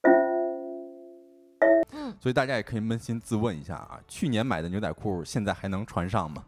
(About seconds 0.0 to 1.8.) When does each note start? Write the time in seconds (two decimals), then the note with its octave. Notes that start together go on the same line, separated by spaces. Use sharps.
0.04 C#4 F4 C5 E5
1.62 E4 G#4 C#5 E5